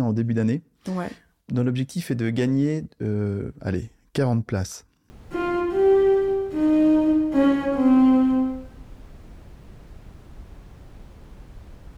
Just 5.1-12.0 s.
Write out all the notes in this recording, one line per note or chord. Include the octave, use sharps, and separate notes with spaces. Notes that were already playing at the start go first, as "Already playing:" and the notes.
F4
G4
D#4
C#4
C4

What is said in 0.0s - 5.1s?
en début d'année, ouais. dont l'objectif est de gagner, euh, allez, 40 places.